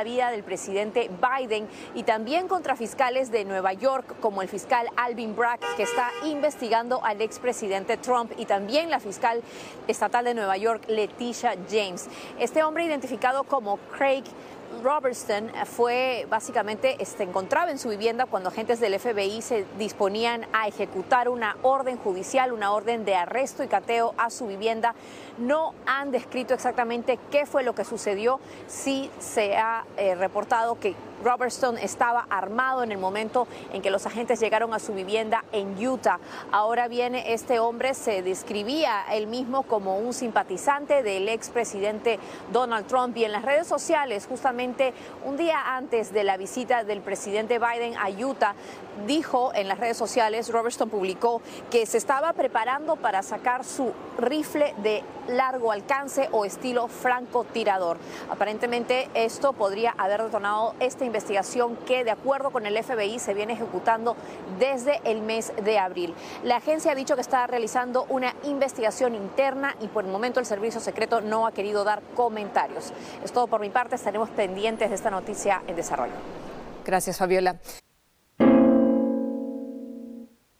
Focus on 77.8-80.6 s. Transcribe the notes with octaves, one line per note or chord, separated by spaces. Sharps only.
A#3 C4 C#4 E4 G#4